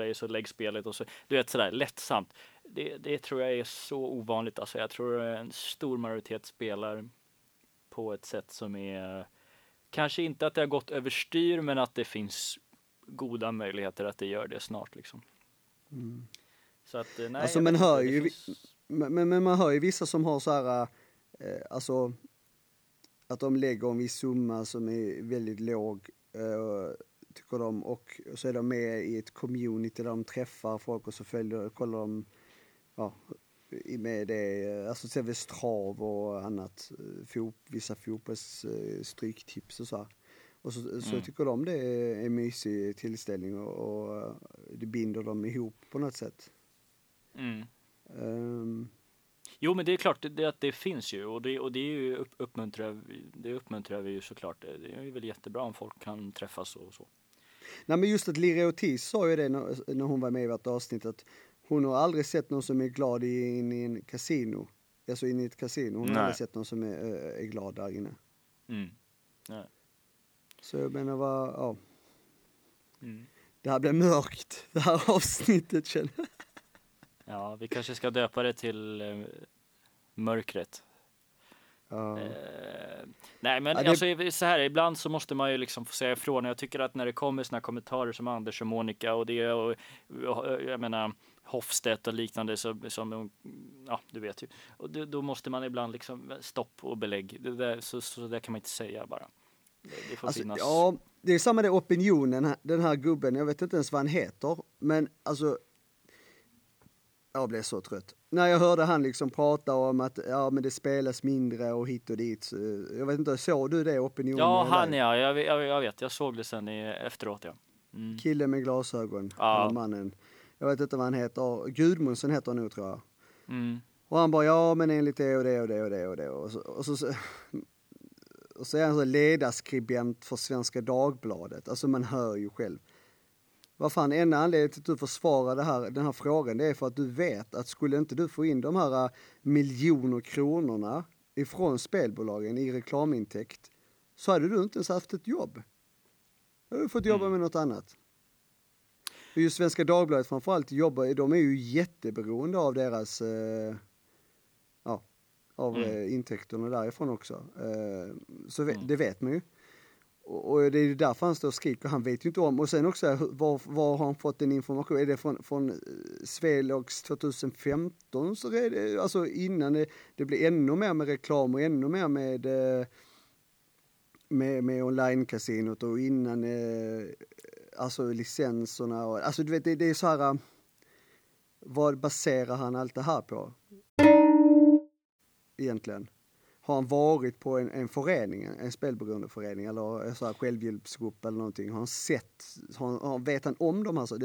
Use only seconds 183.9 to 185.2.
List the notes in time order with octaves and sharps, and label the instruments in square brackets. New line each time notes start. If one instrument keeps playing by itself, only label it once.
[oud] D4 D#4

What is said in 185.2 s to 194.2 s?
egentligen? Har han varit på en, en förening, en spelberoendeförening eller en här självhjälpsgrupp eller någonting? Har han sett, har, han- vet han om de här sakerna?